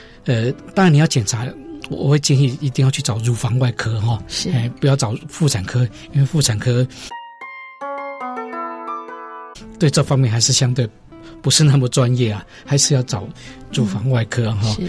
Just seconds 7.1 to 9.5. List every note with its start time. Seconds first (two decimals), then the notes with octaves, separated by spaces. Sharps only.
7.11 A#5
7.41 C6
7.81 C#4
7.98 C6
8.20 B3
8.36 A4
8.52 E4
8.87 D6
9.08 B4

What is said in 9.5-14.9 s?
对这方面还是相对不是那么专业啊，还是要找乳房外科哈。